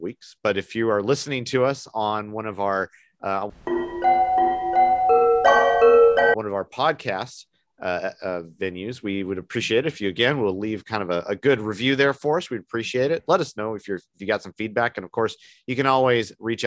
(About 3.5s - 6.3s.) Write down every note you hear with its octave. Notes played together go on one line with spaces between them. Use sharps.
F4
C5 F#5
F4
C5 F#5
A#4
C#5 F5 G#5 C#6
A#4
C#5 F5 G#5